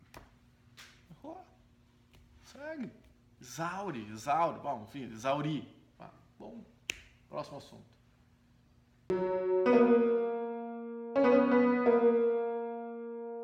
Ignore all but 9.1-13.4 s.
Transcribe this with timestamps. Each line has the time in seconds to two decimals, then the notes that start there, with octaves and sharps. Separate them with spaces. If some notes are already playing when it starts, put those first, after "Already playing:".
Already playing: F#3
9.66 B3
9.73 A#3
11.16 C#4
11.24 B3
11.32 C#4
11.51 B3
11.86 A#3